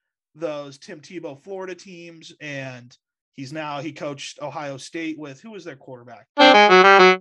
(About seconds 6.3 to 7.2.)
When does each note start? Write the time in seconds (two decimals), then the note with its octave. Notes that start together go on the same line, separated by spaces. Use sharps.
6.39 C4 D4
6.54 G#3
6.70 F#3
6.84 G3
6.99 F#3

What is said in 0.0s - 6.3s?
those Tim Tebow Florida teams, and he's now he coached Ohio State with who was their quarterback?